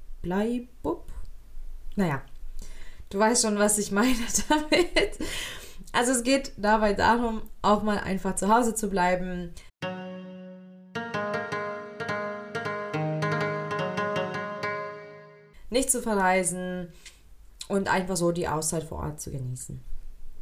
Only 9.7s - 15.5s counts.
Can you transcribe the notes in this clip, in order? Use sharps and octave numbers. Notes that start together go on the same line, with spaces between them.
F#3
A#3
G#3
A#3
G#3
A#3
G#3
A#3
G#3
D#3
G#3
A#3
G#3
G#3
F#3
G#3
F#3
G#3
G#3